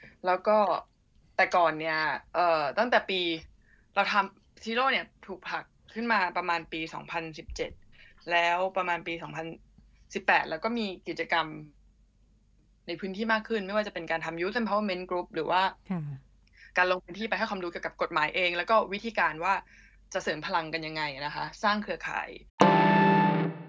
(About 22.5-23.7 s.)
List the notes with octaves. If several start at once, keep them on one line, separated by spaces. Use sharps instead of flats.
D3 E3 F3 G3 A5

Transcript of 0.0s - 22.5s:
แล้วก็แต่ก่อนเนี่ยเอ่อตั้งแต่ปีเราทำซีโร่เนี่ยถูกผลักขึ้นมาประมาณปี 2017 แล้วประมาณปี 2018 แล้วก็มีกิจกรรม ในพื้นที่มากขึ้น ไม่ว่าจะเป็นการทำ youth empowerment group หรือว่า การลงพื้นที่ไปให้ความรู้เกี่ยวกับกฎหมายเอง แล้วก็วิธีการว่าจะเสริมพลังกันยังไงนะคะ สร้างเครือข่าย